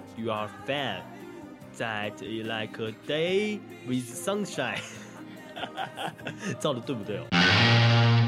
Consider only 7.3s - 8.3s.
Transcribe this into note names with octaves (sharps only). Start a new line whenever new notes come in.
F2
F#2
G#2
A#2